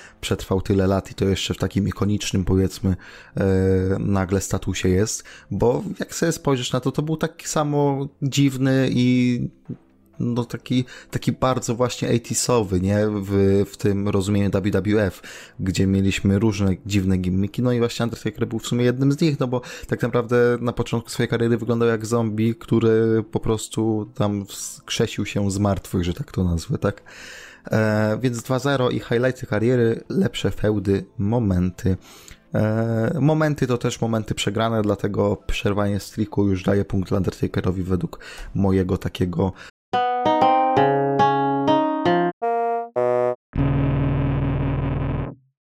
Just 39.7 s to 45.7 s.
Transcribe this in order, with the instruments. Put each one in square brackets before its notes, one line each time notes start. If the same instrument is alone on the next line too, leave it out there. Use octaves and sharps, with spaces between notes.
[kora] B3
D#4
C4
C#3
C#4
D#4
F3
[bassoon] A#3
B2
[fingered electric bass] D#1 C#3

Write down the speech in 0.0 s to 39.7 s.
przetrwał tyle lat i to jeszcze w takim ikonicznym, powiedzmy, e, nagle statusie jest, bo jak sobie spojrzysz na to, to był taki samo dziwny i no taki, taki bardzo właśnie 80sowy, nie? W, w tym rozumieniu WWF, gdzie mieliśmy różne dziwne gimmiki, no i właśnie Undertaker był w sumie jednym z nich, no bo tak naprawdę na początku swojej kariery wyglądał jak zombie, który po prostu tam krzesił się z martwych, że tak to nazwę, tak? E, więc 2-0 i highlighty kariery, lepsze feudy, momenty. E, momenty to też momenty przegrane, dlatego przerwanie streaku już daje punkt Undertakerowi według mojego takiego